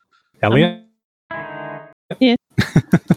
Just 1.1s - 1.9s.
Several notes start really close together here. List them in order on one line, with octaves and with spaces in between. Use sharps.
E4 G#3 D#3 D3 D#4